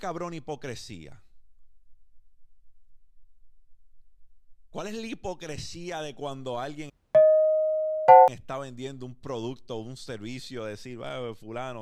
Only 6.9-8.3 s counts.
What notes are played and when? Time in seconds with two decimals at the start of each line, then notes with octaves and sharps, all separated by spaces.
7.15 D#5
8.08 C5 F#5 A5